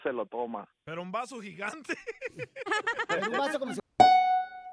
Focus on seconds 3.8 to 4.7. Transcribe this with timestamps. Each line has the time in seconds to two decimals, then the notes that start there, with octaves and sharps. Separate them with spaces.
4.00 F#5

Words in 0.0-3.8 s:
se lo toma. Pero un vaso gigante. Pero un vaso como si